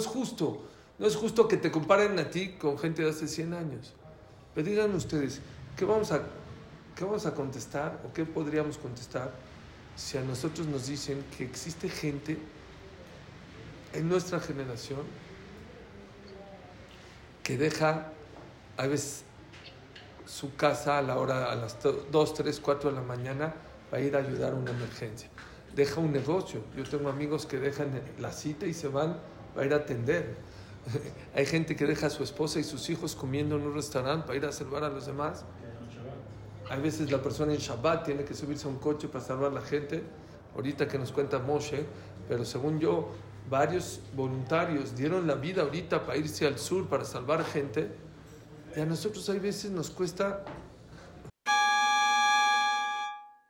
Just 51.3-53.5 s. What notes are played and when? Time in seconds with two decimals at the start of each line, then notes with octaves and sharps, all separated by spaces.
51.47 G#5 D6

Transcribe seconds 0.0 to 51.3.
es justo. No es justo que te comparen a ti con gente de hace 100 años. Pero digan ustedes, ¿qué vamos a, qué vamos a contestar o qué podríamos contestar si a nosotros nos dicen que existe gente en nuestra generación que deja a veces su casa a la hora, a las 2, 3, 4 de la mañana para ir a ayudar a una emergencia. Deja un negocio. Yo tengo amigos que dejan la cita y se van para ir a atender. Hay gente que deja a su esposa y sus hijos comiendo en un restaurante para ir a salvar a los demás. Hay veces la persona en Shabbat tiene que subirse a un coche para salvar a la gente. Ahorita que nos cuenta Moshe, pero según yo, varios voluntarios dieron la vida ahorita para irse al sur para salvar gente. Y a nosotros hay veces nos cuesta,